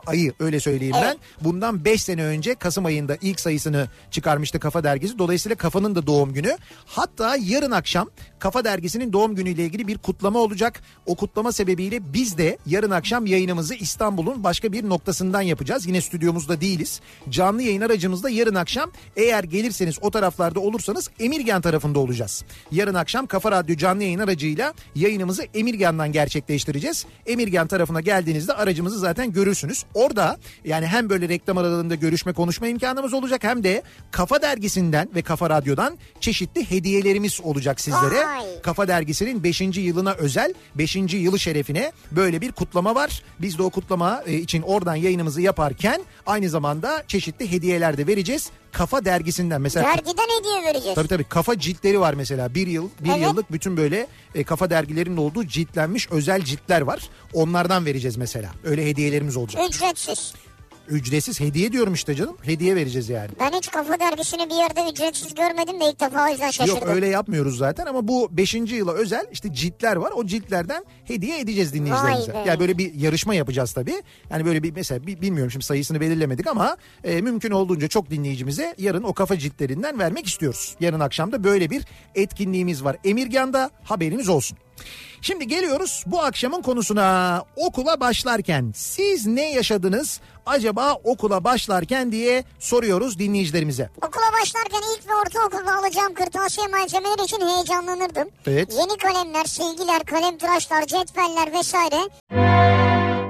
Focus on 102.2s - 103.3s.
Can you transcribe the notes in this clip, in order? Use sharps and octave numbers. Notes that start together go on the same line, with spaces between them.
G2 B3 F4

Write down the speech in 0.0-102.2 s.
ayı öyle söyleyeyim ben. Bundan 5 sene önce Kasım ayında ilk sayısını çıkarmıştı Kafa Dergisi. Dolayısıyla Kafa'nın da doğum günü. Hatta yarın akşam Kafa Dergisi'nin doğum günüyle ilgili bir kutlama olacak. O kutlama sebebiyle biz de yarın akşam yayınımızı İstanbul'un başka bir noktasından yapacağız. Yine stüdyomuzda değiliz. Canlı yayın aracımızda yarın akşam eğer gelirseniz o taraflarda olursanız Emirgan tarafında olacağız. Yarın akşam Kafa Radyo canlı yayın aracıyla yayınımızı Emirgan'dan gerçekleştireceğiz. Emirgan tarafına geldiğinizde aracımızı zaten görürsünüz. Orada yani hem böyle reklam aralarında görüşme konuşma imkanımız olacak hem de Kafa Dergisi'nden ve Kafa Radyo'dan çeşitli hediyelerimiz olacak sizlere. Vay. Kafa Dergisi'nin 5. yılına özel 5. yılı şerefine böyle bir kutlama var. Biz de o kutlama e, için oradan yayınımızı yaparken aynı zamanda çeşitli hediyeler de vereceğiz. Kafa Dergisi'nden mesela Dergiden hediye vereceğiz. Tabii tabii kafa ciltleri var mesela bir yıl bir Evet. yıllık bütün böyle e, kafa dergilerinin olduğu ciltlenmiş özel ciltler var. Onlardan vereceğiz mesela. Öyle hediyelerimiz olacak. Ücretsiz. Ücretsiz hediye diyorum işte canım. Hediye vereceğiz yani. Ben hiç kafa dergisini bir yerde ücretsiz görmedim de ilk defa o yüzden şaşırdım. Yok öyle yapmıyoruz zaten ama bu 5. yıla özel işte ciltler var. O ciltlerden hediye edeceğiz dinleyicilerimize. Yani böyle bir yarışma yapacağız tabii. Yani böyle bir mesela bilmiyorum şimdi sayısını belirlemedik ama e, mümkün olduğunca çok dinleyicimize yarın o kafa ciltlerinden vermek istiyoruz. Yarın akşam da böyle bir etkinliğimiz var. Emirgan'da haberiniz olsun. Şimdi geliyoruz bu akşamın konusuna. Okula başlarken siz ne yaşadınız acaba okula başlarken diye soruyoruz dinleyicilerimize. Okula başlarken ilk ve ortaokulda alacağım kırtasiye malzemeleri için heyecanlanırdım. Evet. Yeni kalemler, silgiler, kalem tıraşlar, cetveller vesaire.